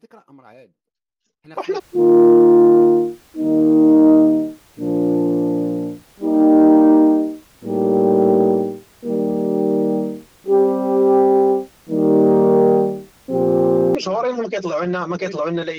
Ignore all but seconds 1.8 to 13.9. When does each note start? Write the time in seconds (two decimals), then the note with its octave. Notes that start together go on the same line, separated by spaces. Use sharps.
1.95 D#3 A#3 F4
3.37 D#3 G3 A#3 D#4
4.79 A#2 F3 A#3 D4
6.20 G3 A#3 D#4 G4
7.63 A2 G3 A#3 D#4 G4
9.04 D#3 G3 A#3 D#4 G4
10.47 G3 C4 G4
11.89 D#3 G3 A#3 D#4 G4
13.30 A#2 F3 C4 G4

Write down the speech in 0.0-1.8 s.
هذاك راه أمر عادي. حنا